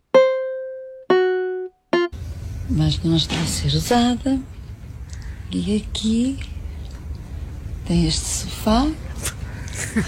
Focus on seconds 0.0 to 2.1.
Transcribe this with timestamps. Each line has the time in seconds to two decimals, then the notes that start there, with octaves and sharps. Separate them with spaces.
0.14 C5
1.10 F#4
1.93 F4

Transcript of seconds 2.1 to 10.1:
mas não está a ser usada. E aqui tem este sofá.